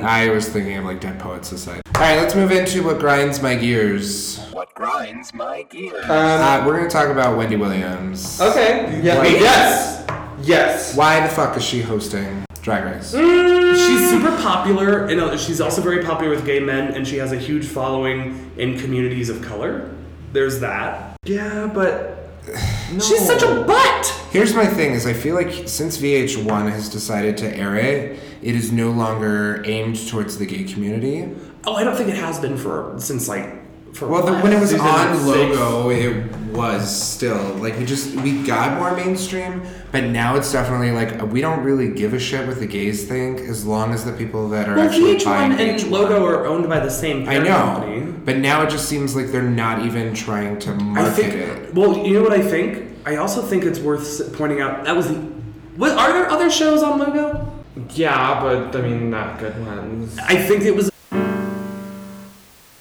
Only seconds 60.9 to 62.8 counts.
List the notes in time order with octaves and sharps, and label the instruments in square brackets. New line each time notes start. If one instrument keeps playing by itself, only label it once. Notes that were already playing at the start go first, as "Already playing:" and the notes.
[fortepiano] G2 B2 G3 A3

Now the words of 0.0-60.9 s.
I was thinking of like Dead Poets Society. All right, let's move into what grinds my gears. What grinds my gears? Um, Uh, we're gonna talk about Wendy Williams. okay. Yeah. Wait. Yes. Yes. Why the fuck is she hosting Drag Race? She's super popular, and uh, she's also very popular with gay men, and she has a huge following in communities of color. There's that. Yeah, but. No. She's such a butt. Here's my thing: is I feel like since VH1 has decided to air it, it is no longer aimed towards the gay community. Oh, I don't think it has been for since like for. Well, the, when it was Season on six. logo, it was still like we just we got more mainstream, but now it's definitely like we don't really give a shit what the gays think as long as the people that are Well, actually VH1 buying and VH1. Logo are owned by the same I know, company. but now it just seems like they're not even trying to I market think. it. Well, you know what I think. I also think it's worth pointing out that was the. What are there other shows on Logo? Yeah, but I mean, not good ones. I think it was.